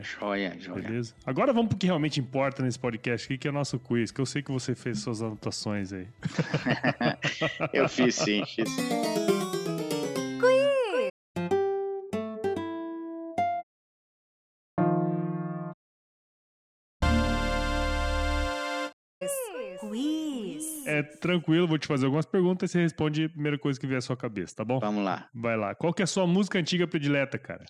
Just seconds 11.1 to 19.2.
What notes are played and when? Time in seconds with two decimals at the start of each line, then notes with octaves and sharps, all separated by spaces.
11.36 F3
11.51 G4
12.13 A3
12.44 G4
12.56 E4
13.38 F5
14.78 D#3 F3 F4
17.02 D1 A#3 D4 C5 F5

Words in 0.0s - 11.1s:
Joia, joia. Beleza? Agora vamos pro que realmente importa nesse podcast aqui, que é o nosso quiz, que eu sei que você fez suas anotações aí. eu fiz sim, fiz. É